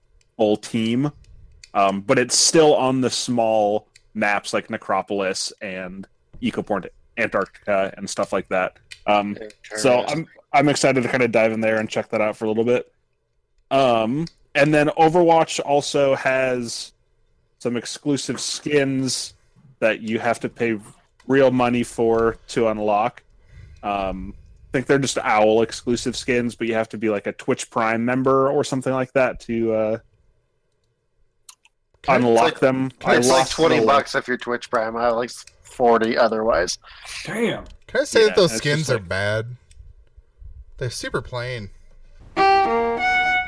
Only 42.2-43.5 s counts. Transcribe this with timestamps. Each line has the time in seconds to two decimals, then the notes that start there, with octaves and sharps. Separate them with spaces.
42.37 G4
42.68 A#3
43.00 F#5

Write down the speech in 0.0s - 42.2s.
full team. Um, but it's still on the small maps like Necropolis and Ecopoint Antarctica and stuff like that. Um, so I'm I'm excited to kind of dive in there and check that out for a little bit. Um, and then Overwatch also has some exclusive skins that you have to pay real money for to unlock. Um, I think they're just Owl exclusive skins, but you have to be like a Twitch Prime member or something like that to uh, unlock like- them. I it's like twenty the- bucks if you're Twitch Prime. I like forty otherwise. Damn. Can I say Yeah, that those skins just are like- bad? They're super plain.